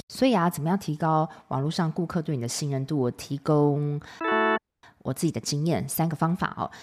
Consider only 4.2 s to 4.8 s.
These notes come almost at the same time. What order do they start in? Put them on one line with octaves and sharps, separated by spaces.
E4 A4 F#4 A3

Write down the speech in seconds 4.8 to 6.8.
我自己的经验，三个方法哦。